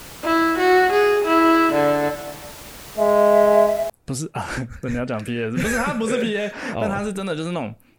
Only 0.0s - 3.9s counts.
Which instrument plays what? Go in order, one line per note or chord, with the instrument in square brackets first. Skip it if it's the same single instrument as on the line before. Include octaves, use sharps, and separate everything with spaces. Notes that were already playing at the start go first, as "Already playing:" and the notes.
[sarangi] E4
F#4
G#4
E4
D3
[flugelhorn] G#3 [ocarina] E5